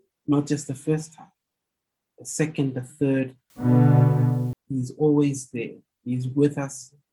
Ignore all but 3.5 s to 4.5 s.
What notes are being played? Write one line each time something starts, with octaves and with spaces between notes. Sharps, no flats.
B2 D3 B3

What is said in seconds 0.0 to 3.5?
not just the first time. The second, the third,